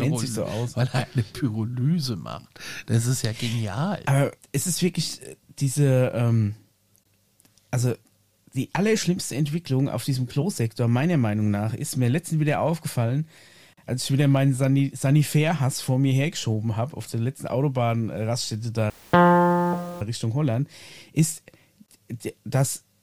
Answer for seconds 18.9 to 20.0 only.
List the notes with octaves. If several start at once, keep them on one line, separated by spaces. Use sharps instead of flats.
F3